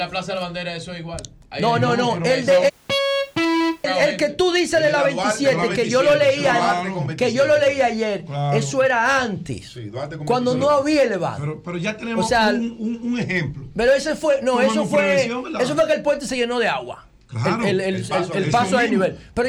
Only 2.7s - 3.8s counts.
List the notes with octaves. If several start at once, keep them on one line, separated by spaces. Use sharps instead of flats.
C#5
E4